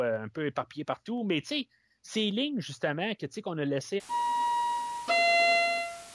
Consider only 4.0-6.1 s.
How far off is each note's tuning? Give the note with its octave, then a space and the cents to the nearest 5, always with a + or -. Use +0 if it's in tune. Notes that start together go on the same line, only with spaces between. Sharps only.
A#5 +40
F5 -35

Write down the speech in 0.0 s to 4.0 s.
euh, un peu éparpillé partout, mais tu sais, ces lignes, justement, que tu sais, qu'on a laissées